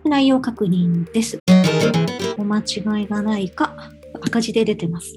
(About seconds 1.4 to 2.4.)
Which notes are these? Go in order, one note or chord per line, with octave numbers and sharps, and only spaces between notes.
F#3 D#5 G5
D#3 E3 G4 G#4 A#4 A5
D3 D#3 G3 A#3 C4
C3 E3 G#4
B3
A#3 E4 G4